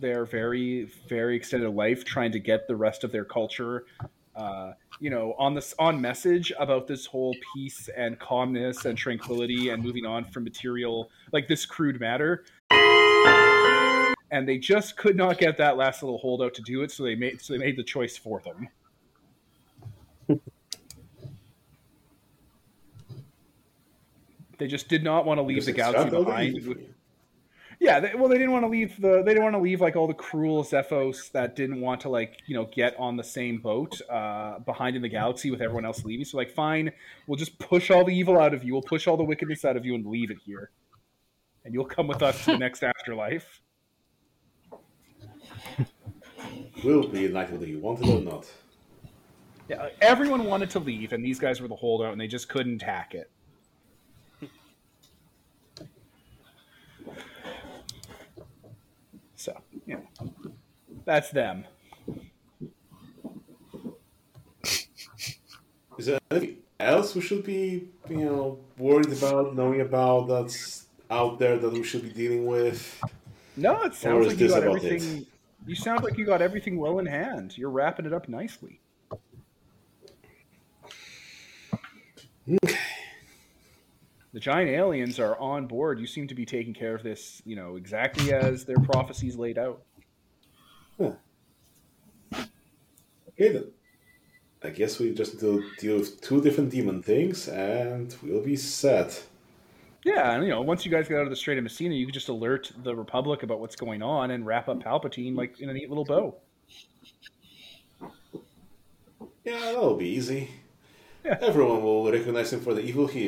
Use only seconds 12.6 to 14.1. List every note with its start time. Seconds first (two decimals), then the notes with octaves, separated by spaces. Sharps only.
12.71 F4 G#4 B5 C6 A#6 D#7
13.25 A4 F6 A6 F7
13.65 C4 B4